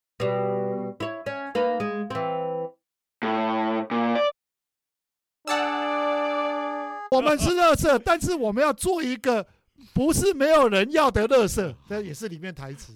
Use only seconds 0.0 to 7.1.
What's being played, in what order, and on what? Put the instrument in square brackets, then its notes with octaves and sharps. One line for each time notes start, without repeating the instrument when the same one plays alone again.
[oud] B2 G3
E4 C#5
C#4
A#3 D#4 B4
G#3
E3 C4
[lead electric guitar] A2
A#2
D5
[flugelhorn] D4 [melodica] G#4 [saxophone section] D5 [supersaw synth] F#5 A5 E6